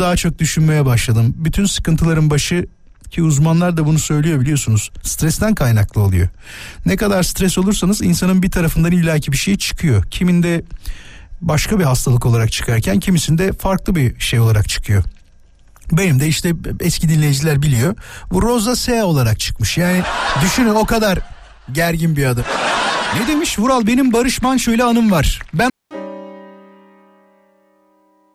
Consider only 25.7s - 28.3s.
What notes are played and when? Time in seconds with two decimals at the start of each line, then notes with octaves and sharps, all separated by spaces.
25.91 G3 C#4 D#4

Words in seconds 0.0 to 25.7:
daha çok düşünmeye başladım. Bütün sıkıntıların başı ki uzmanlar da bunu söylüyor biliyorsunuz. Stresten kaynaklı oluyor. Ne kadar stres olursanız insanın bir tarafından illaki bir şey çıkıyor. Kiminde başka bir hastalık olarak çıkarken kimisinde farklı bir şey olarak çıkıyor. Benim de işte eski dinleyiciler biliyor. Bu Rosa S olarak çıkmış. Yani düşünün o kadar gergin bir adım. Ne demiş Vural benim Barış Manço anım var. Ben